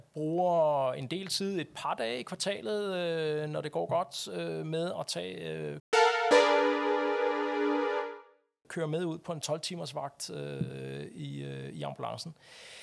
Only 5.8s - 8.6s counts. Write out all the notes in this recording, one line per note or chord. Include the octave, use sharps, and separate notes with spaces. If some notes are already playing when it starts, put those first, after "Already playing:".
A4 A#4 F5 F#5
D4 G#4 A#4 B4 D5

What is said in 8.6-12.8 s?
køre med ud på en 12-timers vagt øh, i, øh, i ambulancen.